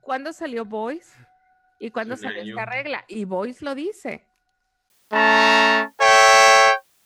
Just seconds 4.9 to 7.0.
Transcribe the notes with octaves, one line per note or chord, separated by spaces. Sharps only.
A3 C#4 A5 A#5
A4 C#5 E5 G5